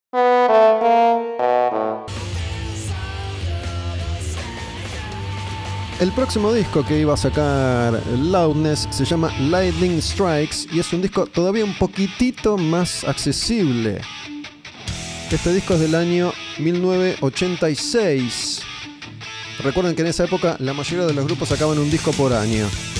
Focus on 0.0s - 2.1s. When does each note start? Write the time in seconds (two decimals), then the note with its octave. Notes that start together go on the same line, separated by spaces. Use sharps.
0.14 B3
0.49 A3
0.82 A#3
1.39 B2
1.71 A2